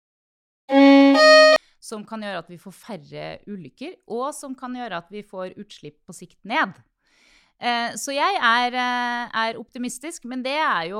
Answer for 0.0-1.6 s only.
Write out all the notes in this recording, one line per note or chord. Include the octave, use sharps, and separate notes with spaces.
C#4
D#5